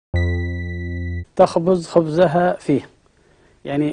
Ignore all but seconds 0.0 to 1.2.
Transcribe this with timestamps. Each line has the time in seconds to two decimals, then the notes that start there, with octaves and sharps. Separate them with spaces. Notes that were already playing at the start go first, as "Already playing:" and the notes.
0.14 F2 B6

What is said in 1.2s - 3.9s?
تخبز خبزها فيه. يعني